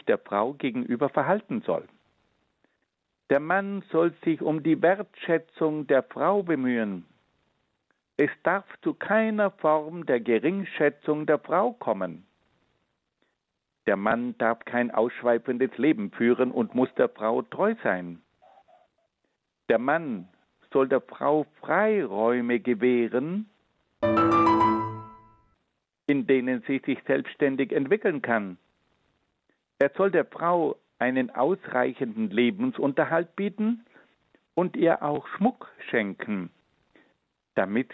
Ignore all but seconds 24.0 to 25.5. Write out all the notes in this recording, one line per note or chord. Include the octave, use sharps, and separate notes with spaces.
A2 D5
A1 E6
A1 D6
A2 B5
A2 B5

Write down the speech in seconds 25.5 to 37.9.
in denen sie sich selbstständig entwickeln kann. Er soll der Frau einen ausreichenden Lebensunterhalt bieten und ihr auch Schmuck schenken, damit